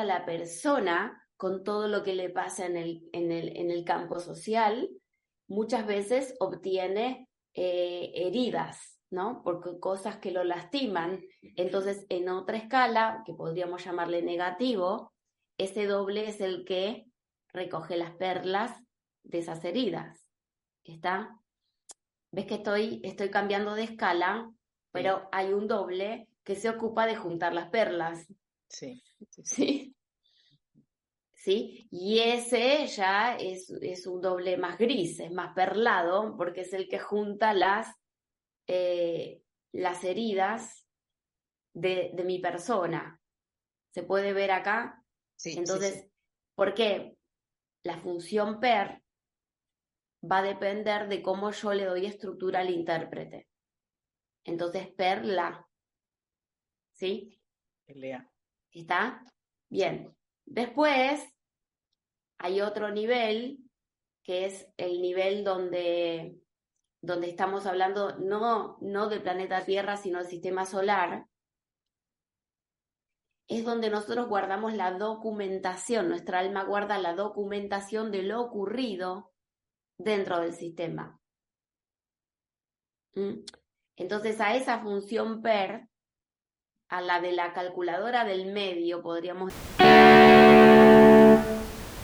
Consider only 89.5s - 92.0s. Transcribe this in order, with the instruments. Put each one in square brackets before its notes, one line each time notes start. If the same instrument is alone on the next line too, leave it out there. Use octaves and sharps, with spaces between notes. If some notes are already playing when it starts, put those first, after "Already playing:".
[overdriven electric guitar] A3 F#4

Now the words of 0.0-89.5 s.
la persona con todo lo que le pasa en el, en el, en el campo social? Muchas veces obtiene eh, heridas, ¿no? Porque cosas que lo lastiman. Entonces, en otra escala, que podríamos llamarle negativo, ese doble es el que recoge las perlas de esas heridas. ¿Está? ¿Ves que estoy, estoy cambiando de escala, pero hay un doble que se ocupa de juntar las perlas? Sí. sí, sí. Y ese ya es, es un doble más gris, es más perlado, porque es el que junta las, eh, las heridas de, de mi persona. ¿Se puede ver acá? Sí, sí, Entonces, sí. ¿por qué? La función PER va a depender de cómo yo le doy estructura al intérprete. Entonces, per la. ¿Sí? Pelea. ¿Está? Bien. Después hay otro nivel que es el nivel donde, donde estamos hablando no, no del planeta Tierra, sino del sistema solar. Es donde nosotros guardamos la documentación, nuestra alma guarda la documentación de lo ocurrido dentro del sistema. ¿Mm? Entonces a esa función PER, a la de la calculadora del medio, podríamos